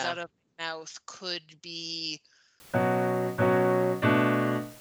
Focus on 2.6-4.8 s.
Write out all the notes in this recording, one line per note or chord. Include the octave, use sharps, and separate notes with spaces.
B2 F#3 C#4 F#4
B2 F#3 C#4 F#4
B2 A3 D4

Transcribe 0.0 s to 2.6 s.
out of my mouth could be